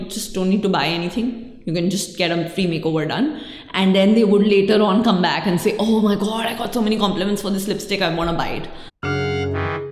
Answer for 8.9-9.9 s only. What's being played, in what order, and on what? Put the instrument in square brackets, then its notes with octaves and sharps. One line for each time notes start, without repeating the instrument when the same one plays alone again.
[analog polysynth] F#2 [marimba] C#3 D4 [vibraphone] G#4 [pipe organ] F5 F#5 F6
[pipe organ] D#3 E3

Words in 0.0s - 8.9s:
just don't need to buy anything. You can just get a free makeover done. And then they would later on come back and say oh my god i got so many compliments for this lipstick i want to buy it.